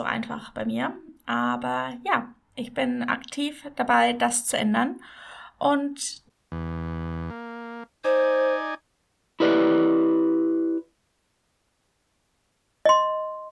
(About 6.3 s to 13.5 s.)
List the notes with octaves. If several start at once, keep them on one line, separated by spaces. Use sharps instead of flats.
E2
A#3
D#4 C5 D5 G#5
E4 G4 B4 D5
D#5 C6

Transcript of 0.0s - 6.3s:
einfach bei mir. Aber ja, ich bin aktiv dabei, das zu ändern. Und